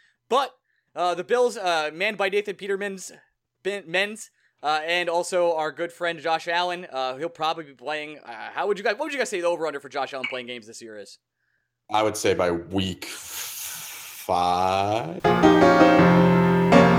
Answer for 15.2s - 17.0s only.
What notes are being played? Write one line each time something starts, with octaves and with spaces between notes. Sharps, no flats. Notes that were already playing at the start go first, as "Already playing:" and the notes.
A#2 F3 F4 G#4
D#4 G4
C#4 F4
C4 D#4
F2 C3 F3
F2 C3 F3 A#3 C#4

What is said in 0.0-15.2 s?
but uh, the Bills, uh, manned by Nathan Peterman's ben- men's, uh, and also our good friend Josh Allen. Uh, he'll probably be playing. Uh, how would you guys? What would you guys say the over under for Josh Allen playing games this year is? I would say by week five.